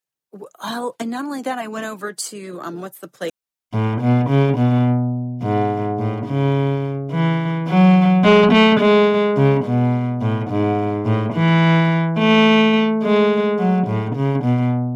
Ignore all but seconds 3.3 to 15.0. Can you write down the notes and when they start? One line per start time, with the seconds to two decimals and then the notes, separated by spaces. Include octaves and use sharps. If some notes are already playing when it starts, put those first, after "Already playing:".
3.73 A2
4.01 B2
4.29 C#3
4.57 B2
5.42 G#2
5.98 A2
6.26 C#3
7.11 E3
7.68 F#3
8.24 G#3
8.52 A3
8.80 G#3
9.37 C#3
9.65 B2
10.21 A2
10.50 G#2
11.06 A2
11.34 E3
12.18 A3
13.03 G#3
13.59 F#3
13.87 A2
14.15 C#3
14.44 B2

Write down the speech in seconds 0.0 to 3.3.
Well, and not only that, I went over to um, what's the place?